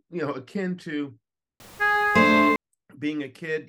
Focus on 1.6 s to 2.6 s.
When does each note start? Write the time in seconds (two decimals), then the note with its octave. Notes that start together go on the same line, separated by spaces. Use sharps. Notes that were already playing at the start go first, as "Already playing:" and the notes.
1.80 G#4
2.15 A3 D4 C5